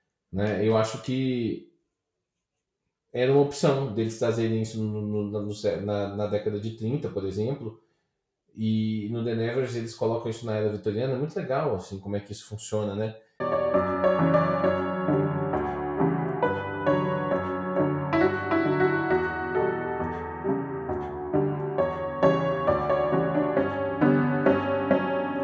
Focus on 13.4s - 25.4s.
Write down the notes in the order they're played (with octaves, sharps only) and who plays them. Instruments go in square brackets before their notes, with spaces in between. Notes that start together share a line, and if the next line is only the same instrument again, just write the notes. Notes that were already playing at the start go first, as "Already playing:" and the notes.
Already playing: [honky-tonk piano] E2 B2 G3 C#5 D5
C#5
F#2 D5
C#5
C#3 E3
D5
F#2 C#5
D3 G3
D2
C#3 E3 G3
G2 B4
D3 F#3 C#5
F#2 C#5
D3 F#3 C#5
E4
G2 F#4
E4
D3 F#3
F#4
E2 F#4
B2 G3 A4
E2
C#3 G3
D2
D3 G3
E2 C#5
C#3 E3 G3 C#5
D2 D5
C#5
C#3 E3 G3 F#4
D4
G2 C#4
D3 G3 B3
G2 C#4
F#3 C#4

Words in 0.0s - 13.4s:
Né? Eu acho que era uma opção deles trazerem isso no, no, no, na, na, década de 30, por exemplo. E no The Nevers eles colocam isso na era vitoriana. É muito legal, assim, como é que isso funciona, né?